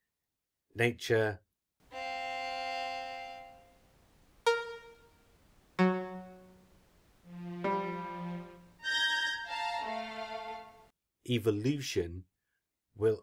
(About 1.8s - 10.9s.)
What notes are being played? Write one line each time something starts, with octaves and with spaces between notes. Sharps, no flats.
C4 F5
A#4
F#3
F3
G3
A#5 G6 G#6 A#6
F5 A5 A#5
A3 F5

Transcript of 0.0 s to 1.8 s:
nature,